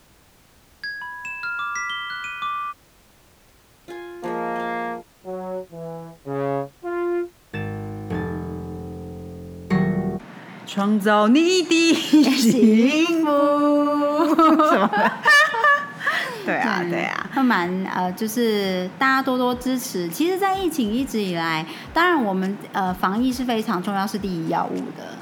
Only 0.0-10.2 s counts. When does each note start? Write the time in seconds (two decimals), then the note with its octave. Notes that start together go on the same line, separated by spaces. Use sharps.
0.84 G#6
1.02 B5
1.25 E7
1.43 F6
1.59 D6
1.76 B6
1.90 G7
2.10 F#6
2.24 D#7
2.42 D6
3.88 F4 G#5
4.24 F3 G#3 A#3 A#4
4.56 D#5 F5
5.26 F#3
5.71 E3
6.26 C#3
6.84 F4
7.53 G#1 A6 E7
8.10 F1 G#5 A6
9.70 D#1 F#3 G3 C#6 A#6 C7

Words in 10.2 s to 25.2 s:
创造你的幸福。什么。对啊，对啊，会蛮呃，就是大家多多支持。其实，在疫情一直以来，当然我们呃防疫是非常重要，是第一要务的。